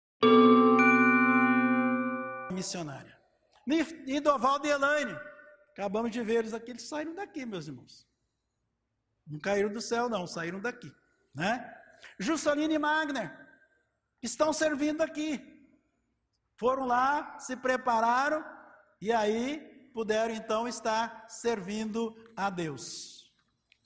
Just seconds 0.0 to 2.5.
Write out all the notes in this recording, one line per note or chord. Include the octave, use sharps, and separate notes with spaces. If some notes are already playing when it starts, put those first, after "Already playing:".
B2 C4 A4 D6
F#6 D7